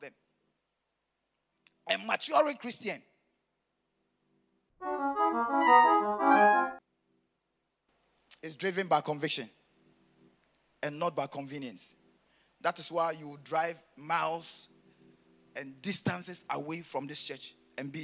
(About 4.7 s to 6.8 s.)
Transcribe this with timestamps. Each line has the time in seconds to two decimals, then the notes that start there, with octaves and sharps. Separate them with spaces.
4.81 D4 F#4
4.98 C#4
5.15 E4 G#4
5.32 A#3
5.49 C#4 E4
5.60 B5
5.66 B3 A#5
5.84 E4 G#4
6.01 G#3
6.18 C#4 E4 G4
6.30 G5
6.35 G#3 G#5
6.52 C4 F4